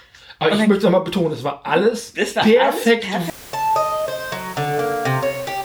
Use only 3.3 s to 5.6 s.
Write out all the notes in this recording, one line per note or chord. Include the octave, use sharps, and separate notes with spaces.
A5
D#5
C5
F#3
D3
A#3
C3
C#5
G4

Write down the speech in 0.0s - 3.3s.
Aber Und ich möchte nochmal betonen, es war alles Es war perfekt, alles perfekt.